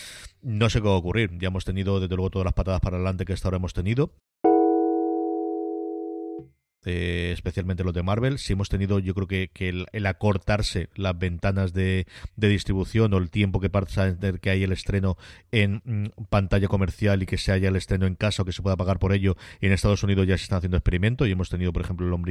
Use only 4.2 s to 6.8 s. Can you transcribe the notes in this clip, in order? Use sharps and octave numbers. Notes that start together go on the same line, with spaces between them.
E4 G#4 A#4 F#5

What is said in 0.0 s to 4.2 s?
No sé qué va a ocurrir. Ya hemos tenido, desde luego, todas las patadas para adelante que hasta ahora hemos tenido,